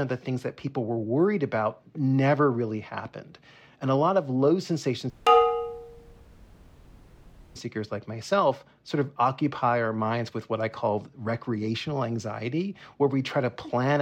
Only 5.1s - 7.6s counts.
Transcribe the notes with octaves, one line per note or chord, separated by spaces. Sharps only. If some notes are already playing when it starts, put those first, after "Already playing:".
A#4 F#5 G#5 D#6 F7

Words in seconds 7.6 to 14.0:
seekers like myself sort of occupy our minds with what I call recreational anxiety, where we try to plan